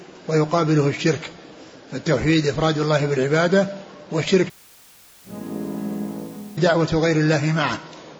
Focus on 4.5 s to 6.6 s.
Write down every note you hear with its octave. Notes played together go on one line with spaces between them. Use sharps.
A1 F#3 G#3 B3